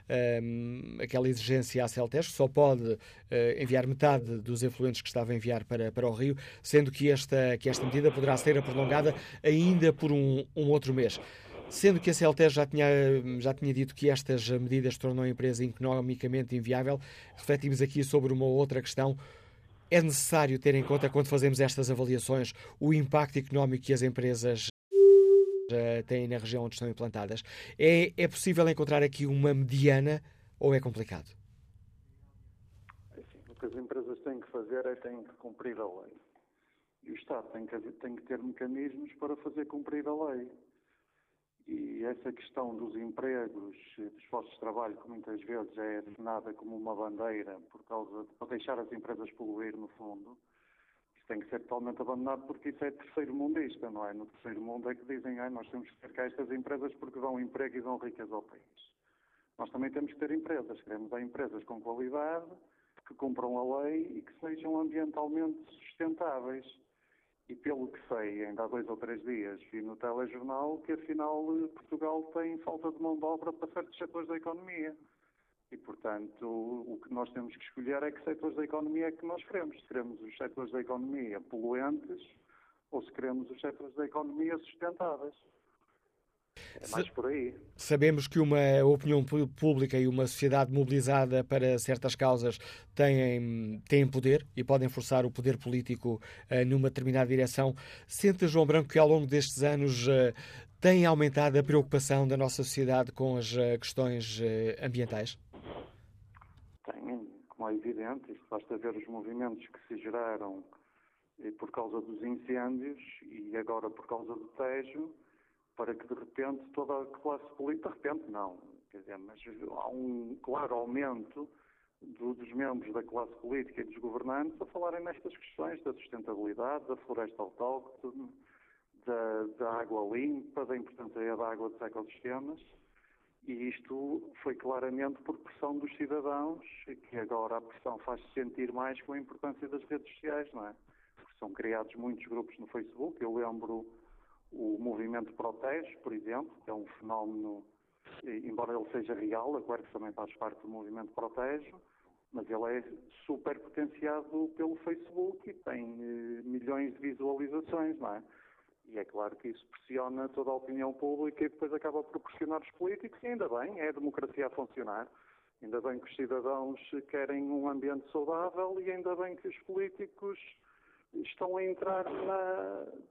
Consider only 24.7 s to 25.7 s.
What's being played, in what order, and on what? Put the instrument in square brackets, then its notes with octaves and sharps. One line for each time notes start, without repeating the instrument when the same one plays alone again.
[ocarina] G4